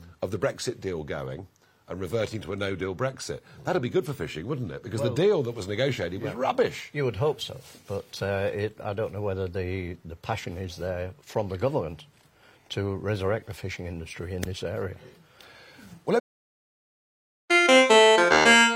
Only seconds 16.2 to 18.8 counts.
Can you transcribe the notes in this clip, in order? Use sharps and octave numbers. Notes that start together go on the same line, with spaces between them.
F4
C4
A3
F3
D#2
A#3